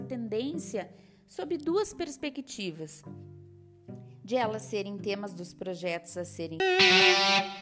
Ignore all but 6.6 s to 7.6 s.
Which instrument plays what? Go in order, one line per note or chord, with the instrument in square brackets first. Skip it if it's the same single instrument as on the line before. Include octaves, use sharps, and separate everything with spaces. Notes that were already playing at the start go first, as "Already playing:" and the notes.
Already playing: [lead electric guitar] F#4
[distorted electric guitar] G3
F#3
G3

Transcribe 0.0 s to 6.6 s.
tendência sob duas perspectivas: de elas serem temas dos projetos a serem